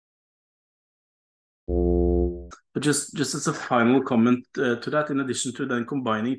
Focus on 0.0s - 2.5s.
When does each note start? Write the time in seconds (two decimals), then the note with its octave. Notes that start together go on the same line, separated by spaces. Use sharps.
1.69 C2 F2